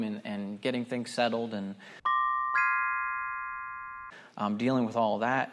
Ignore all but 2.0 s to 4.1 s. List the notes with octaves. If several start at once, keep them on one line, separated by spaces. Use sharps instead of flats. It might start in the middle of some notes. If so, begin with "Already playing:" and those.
C6 D6 A#6
C6 F6 G#6 B6 C7 D#7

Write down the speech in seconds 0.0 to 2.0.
and, and getting things settled and